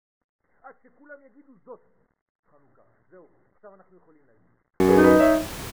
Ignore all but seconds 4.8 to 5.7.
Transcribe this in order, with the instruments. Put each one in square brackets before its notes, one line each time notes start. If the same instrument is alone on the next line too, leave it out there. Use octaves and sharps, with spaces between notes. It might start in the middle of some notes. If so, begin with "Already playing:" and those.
Already playing: [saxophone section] F#2
[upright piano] G#4 B4
[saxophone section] D#4
[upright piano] B4 D#5
C#5 E5